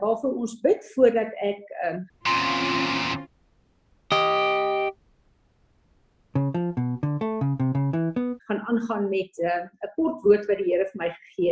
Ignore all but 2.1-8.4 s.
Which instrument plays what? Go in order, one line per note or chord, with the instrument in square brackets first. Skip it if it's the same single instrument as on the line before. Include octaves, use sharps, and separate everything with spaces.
[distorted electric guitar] E2 A#2 [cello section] C4 C#4 F4 [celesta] C6
[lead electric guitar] G4 D#5
[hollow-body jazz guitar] C#3
F3
B2
D3
A3
C#3
C3
C#3
E3
B3